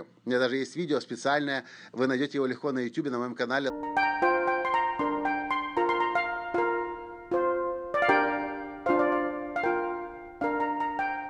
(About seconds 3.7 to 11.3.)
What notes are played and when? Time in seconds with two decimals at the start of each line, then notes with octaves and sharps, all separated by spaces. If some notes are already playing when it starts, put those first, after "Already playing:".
Already playing: D4 A#4
3.83 A#5
3.97 G5
4.03 A#5
4.22 F4 C5 G5
4.47 G5
4.65 C6
4.74 A#5
4.99 D4 A#4 C6
5.25 G5
5.51 C6
5.77 F4 A#4 A#5
5.89 C6
6.00 A#5
6.15 F5
6.54 F4 A#4 F5
7.31 F4 C5
7.94 D5
8.02 F5
8.08 D4 G4 A#4 G5
8.86 D4 F4 C5 F5
8.99 D5
9.12 F5
9.56 F5
9.63 F4 A#4 G5
10.41 D4 A#4 F5
10.60 A#5
10.80 A#5
10.99 G5